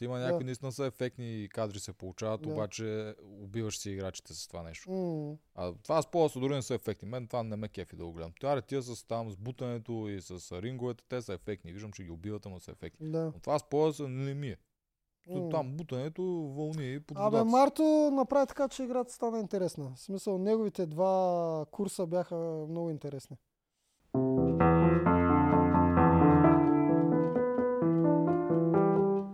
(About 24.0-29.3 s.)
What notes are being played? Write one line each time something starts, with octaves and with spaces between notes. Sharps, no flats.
C3
E2
E2
F3
F2
D3
F2
F2
E2
D3
E4
D3
E3
B3
B3
B3
E3
D4
F4
E3
G3
G3